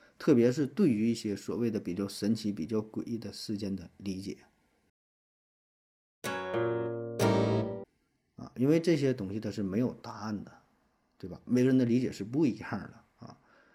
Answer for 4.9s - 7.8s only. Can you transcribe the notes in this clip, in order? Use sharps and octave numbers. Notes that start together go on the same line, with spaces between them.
F#2 F#3 C#4 B4
A#2
A1 G2 G3 C#4 D#4 E4 A#4